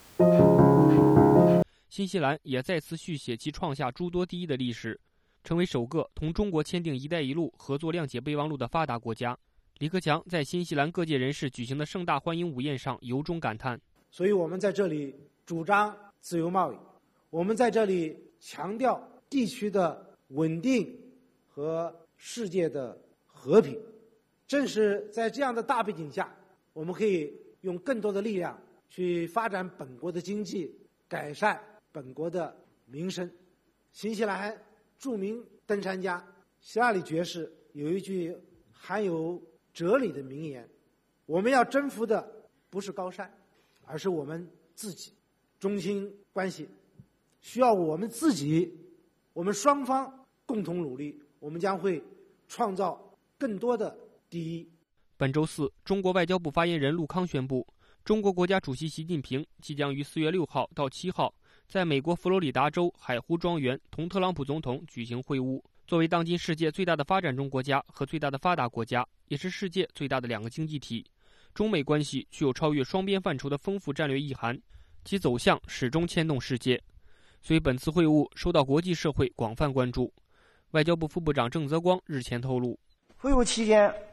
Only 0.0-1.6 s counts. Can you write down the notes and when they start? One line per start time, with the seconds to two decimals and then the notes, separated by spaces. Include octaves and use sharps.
0.19 F3 D#5
0.39 C#2
0.58 C#2
0.77 D#3
0.97 C#2
1.16 C#2
1.35 F3 D#5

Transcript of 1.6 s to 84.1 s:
新西兰也再次续写其创下诸多第一的历史，成为首个同中国签订“一带一路”合作谅解备忘录的发达国家。李克强在新西兰各界人士举行的盛大欢迎午宴上由衷感叹：“所以我们在这里主张自由贸易，我们在这里强调地区的稳定和世界的和平。正是在这样的大背景下，我们可以用更多的力量去发展本国的经济，改善本国的民生。”新西兰著名登山家希拉里爵士有一句含有。哲理的名言：我们要征服的不是高山，而是我们自己。中新关系需要我们自己，我们双方共同努力，我们将会创造更多的第一。本周四，中国外交部发言人陆康宣布，中国国家主席习近平即将于四月六号到七号在美国佛罗里达州海湖庄园同特朗普总统举行会晤。作为当今世界最大的发展中国家和最大的发达国家，也是世界最大的两个经济体，中美关系具有超越双边范畴的丰富战略意涵，其走向始终牵动世界。所以本次会晤受到国际社会广泛关注。外交部副部长郑泽光日前透露，会晤期间，